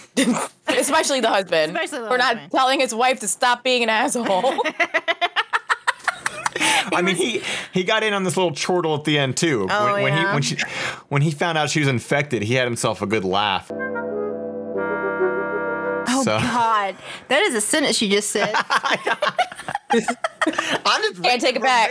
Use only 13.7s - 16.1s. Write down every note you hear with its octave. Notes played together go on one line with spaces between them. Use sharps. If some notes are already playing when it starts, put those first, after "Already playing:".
Already playing: G2 E3 A3
C5
A#4
G#4
G2 E3 G3 A#3 G4
G#4
G4
F#4
G4
G#4
A#4
B4